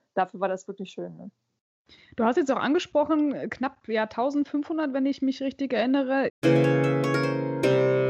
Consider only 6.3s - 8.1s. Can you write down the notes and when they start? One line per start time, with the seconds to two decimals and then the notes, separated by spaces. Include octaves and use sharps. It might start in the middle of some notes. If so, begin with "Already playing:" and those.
6.43 C#3 E3 A#3 C5
6.56 E5
6.64 C#5
6.84 E5
7.04 C#5
7.14 A#4
7.23 C5
7.63 C3 G3 C4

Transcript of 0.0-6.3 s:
dafür war das wirklich schön. Ne? Du hast jetzt auch angesprochen, knapp ja, 1500, wenn ich mich richtig erinnere.